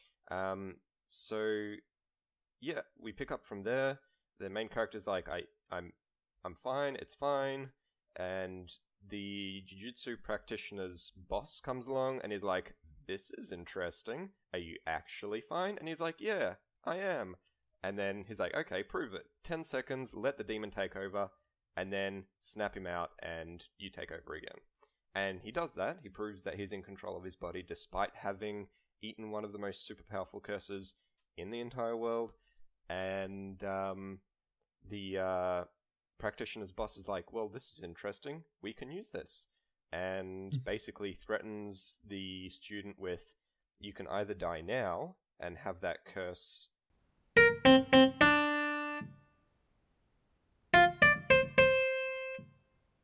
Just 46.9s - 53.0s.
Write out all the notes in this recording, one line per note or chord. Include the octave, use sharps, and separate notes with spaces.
A#4
C4
C4
D4
F4
D5
C5
C5